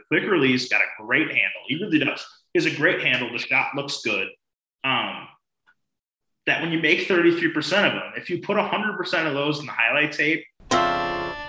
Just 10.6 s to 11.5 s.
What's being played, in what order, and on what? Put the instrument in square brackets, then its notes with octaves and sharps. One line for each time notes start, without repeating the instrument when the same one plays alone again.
[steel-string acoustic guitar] F2 C#3 [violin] D4 [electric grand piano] F4 F5 [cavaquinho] C5 E5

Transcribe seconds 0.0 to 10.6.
quick release. Got a great handle. He really does. Has a great handle. The shot looks good. Um, that when you make 33% of them, if you put 100% of those in the highlight tape,